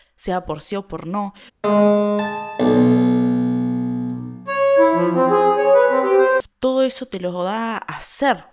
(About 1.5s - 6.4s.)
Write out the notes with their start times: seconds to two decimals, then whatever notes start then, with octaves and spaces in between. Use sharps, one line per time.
1.64 G#3
2.19 A5
2.60 B1
4.48 C#5
4.78 E4
4.94 F3
5.14 C4
5.30 G#4
5.57 C#5
5.74 B4
5.90 C4
6.04 G4
6.18 C5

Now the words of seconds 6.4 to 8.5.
Todo eso te lo da a hacer.